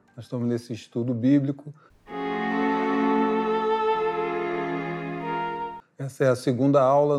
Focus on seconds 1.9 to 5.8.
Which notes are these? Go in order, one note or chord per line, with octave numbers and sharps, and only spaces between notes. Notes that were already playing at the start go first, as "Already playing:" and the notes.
F3 A3 C#4 F#4 G#4
A4
A4
E3 G#3 C#4 F4 G#4
A#4